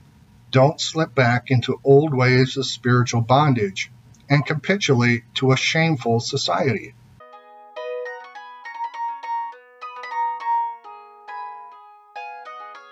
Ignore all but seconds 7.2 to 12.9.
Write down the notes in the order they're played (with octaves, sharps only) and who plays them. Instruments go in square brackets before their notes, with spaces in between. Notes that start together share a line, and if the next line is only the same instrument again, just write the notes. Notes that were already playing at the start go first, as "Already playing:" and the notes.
Already playing: [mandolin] B3 D#5
G#4
B3 B4 D#5
F#5 A#5
B3 C#6
G#5 B5
C#4 A#5 C#6
A#5
B5
A#5 C#6
C#4
A#5 C#6
B3
B5 D#6
B3
B5
A#5 C#6
A#3 A#5 C#6
G#4
A#3 G#5 B5
G#4
B3 F5 G#5
D#5 F#5
G#4
C#5 F5